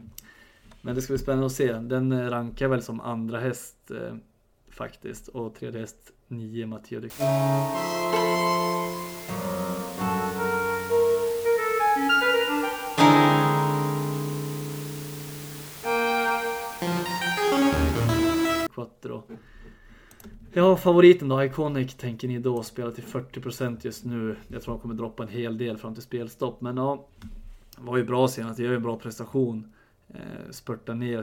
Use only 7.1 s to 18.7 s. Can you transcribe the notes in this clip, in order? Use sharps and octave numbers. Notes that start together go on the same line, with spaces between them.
C#3 A3 D#4
F3 E5 C6
A4 B5 C6
F2 F#3 A#3
F#2 F#4 A4
A#4
A3 A#4
A#4
A4
G#5
C#4
F6
B4
A#4
D4
G5
D3 G#3 C4 D#4 E4 A#4
A#3 G5
F3
A#5
G5
G#4
C#4
D#2
A#2
E4
E5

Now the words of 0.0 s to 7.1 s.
Men det ska bli spännande att se. Den rankar väl som andra häst faktiskt och tredje häst 9 Matteo de